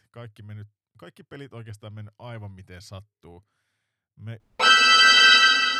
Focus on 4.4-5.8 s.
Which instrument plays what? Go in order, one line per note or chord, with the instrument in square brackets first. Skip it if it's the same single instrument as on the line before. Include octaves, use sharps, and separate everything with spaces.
[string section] E6 F#6 G6 B6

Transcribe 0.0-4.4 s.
Kaikki, mennyt, kaikki pelit oikeastaan mennyt aivan miten sattuu. Me,